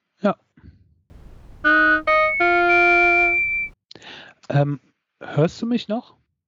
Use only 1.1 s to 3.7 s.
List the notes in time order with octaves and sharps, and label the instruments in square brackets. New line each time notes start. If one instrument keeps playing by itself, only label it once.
[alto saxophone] D#4 [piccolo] F#6
[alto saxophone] D#5 [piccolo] C#7
[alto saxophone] F4
[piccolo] D7